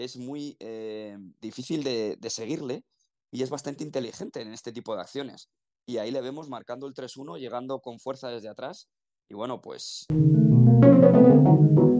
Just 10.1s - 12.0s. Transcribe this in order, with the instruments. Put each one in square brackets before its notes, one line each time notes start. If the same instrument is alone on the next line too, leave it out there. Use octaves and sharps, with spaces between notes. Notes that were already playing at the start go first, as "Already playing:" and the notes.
Already playing: [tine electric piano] D#3
C#3
A3
B2
A#3
[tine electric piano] F3 [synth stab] C#4
[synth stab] C4
[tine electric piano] C3 [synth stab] B3 C#4
[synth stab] A3 B3 [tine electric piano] C4
[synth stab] B3
[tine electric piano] D3 [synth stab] G#3 A#3
[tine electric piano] D#3 [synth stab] E3 F#3
[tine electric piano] G#3
[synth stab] E3 F#3 [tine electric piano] B3